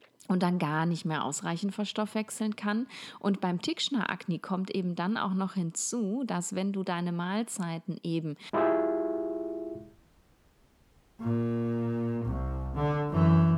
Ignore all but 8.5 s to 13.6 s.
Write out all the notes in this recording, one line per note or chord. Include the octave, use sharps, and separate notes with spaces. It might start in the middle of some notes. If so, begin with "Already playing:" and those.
G#3 E4 F4 G4 G#4 E5
A#2
C2
D3
F#2 E3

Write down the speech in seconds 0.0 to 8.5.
und dann gar nicht mehr ausreichend verstoffwechseln kann. Und beim Tickschner-Akne kommt eben dann auch noch hinzu, dass wenn du deine Mahlzeiten eben